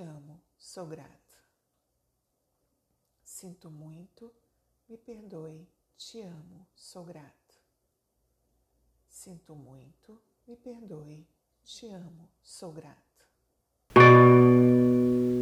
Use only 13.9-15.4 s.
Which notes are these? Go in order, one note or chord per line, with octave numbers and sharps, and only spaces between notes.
B2 D5